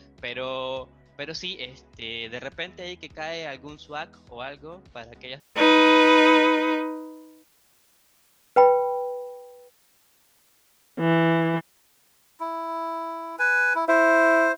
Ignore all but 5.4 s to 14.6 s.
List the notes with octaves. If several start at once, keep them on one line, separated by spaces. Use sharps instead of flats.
D#4 B4
B4 G5 B5
E3
E4
B4 G#5
E4
E4 C5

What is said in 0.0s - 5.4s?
pero pero sí, este, de repente hay que cae algún swag o algo para aquellas